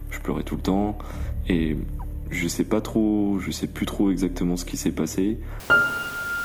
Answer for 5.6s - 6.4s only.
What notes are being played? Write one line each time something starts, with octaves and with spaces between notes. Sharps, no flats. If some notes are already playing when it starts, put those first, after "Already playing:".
F6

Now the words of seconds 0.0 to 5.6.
Je pleurais tout le temps et je sais pas trop, je sais plus trop exactement ce qui s'est passé,